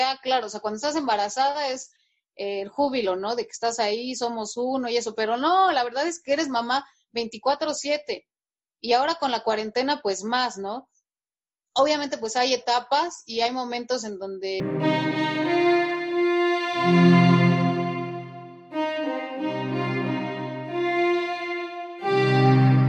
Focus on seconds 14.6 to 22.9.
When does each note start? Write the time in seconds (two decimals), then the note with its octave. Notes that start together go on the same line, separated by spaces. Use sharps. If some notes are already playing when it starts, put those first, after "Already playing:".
Already playing: C3 D#3 G3
14.79 D#4
15.12 D#4
15.45 F4
16.11 F4
16.77 C3 F3
18.74 D#4
19.06 C4
19.39 C3 G3 D#4
19.73 F4
20.06 D#4
20.71 F4
22.03 C3 D#3 G3 G4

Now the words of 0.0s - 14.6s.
ah, claro, o sea, cuando estás embarazada es el júbilo, ¿no? De que estás ahí, somos uno y eso, pero no, la verdad es que eres mamá 24/7 y ahora con la cuarentena pues más, ¿no? obviamente pues hay etapas y hay momentos en donde